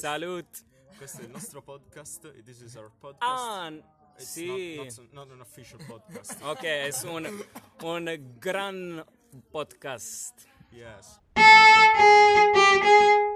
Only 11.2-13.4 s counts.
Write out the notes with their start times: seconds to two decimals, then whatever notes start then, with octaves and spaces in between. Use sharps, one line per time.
11.38 A4
11.97 G#4
12.55 G4
12.84 G#4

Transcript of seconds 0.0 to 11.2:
Salut! questo è il nostro podcast. e This is our podcast. Ah, It's sì. Not, not, not an official podcast. Ok, è un, un gran podcast. Yes,